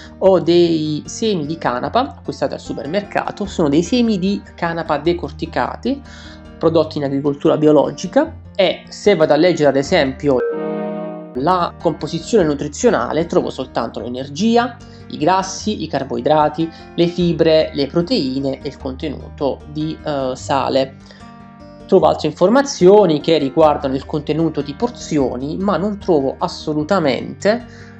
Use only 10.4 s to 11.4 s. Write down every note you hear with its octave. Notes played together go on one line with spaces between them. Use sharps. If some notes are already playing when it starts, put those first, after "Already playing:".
Already playing: A#4 C#5
F3 G#3 D#4 F#4